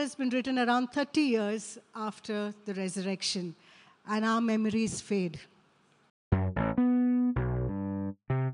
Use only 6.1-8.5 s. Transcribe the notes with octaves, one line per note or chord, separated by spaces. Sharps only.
F#2
A1
B3
B1
G2
C3